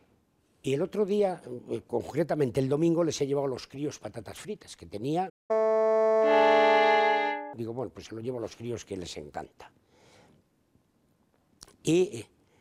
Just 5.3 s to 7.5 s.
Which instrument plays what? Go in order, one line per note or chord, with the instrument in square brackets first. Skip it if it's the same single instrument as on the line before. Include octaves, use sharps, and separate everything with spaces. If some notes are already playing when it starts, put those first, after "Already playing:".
[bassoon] A3
[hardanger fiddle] D4 G#4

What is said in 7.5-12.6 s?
Digo, bueno, pues se lo llevo a los críos que les encanta. Y eh,